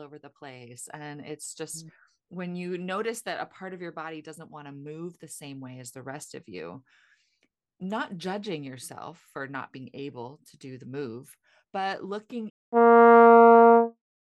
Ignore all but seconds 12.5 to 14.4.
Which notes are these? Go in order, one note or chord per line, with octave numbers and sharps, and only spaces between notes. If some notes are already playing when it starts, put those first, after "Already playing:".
A#3